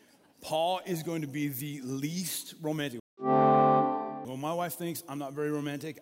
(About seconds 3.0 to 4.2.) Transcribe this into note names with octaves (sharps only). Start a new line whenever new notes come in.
D3 A3 C4 G4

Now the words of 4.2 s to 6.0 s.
Well, my wife thinks I'm not very romantic.